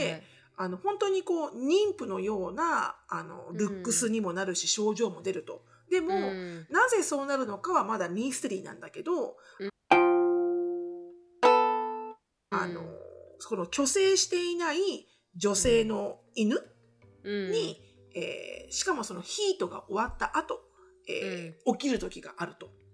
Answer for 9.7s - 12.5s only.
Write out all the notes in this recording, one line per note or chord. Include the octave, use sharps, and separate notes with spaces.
F3 F4 G5
B3 A4